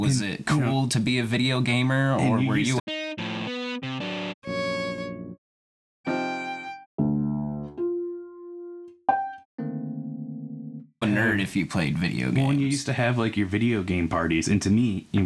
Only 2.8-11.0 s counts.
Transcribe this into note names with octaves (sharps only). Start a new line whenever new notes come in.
D#4
A2 F3
B3
C3
F#3 D4
A#1 F#2 C#5
C3 F3 D#4 G5
D2
F4
G5
D3 D#3 A3 A#3 C4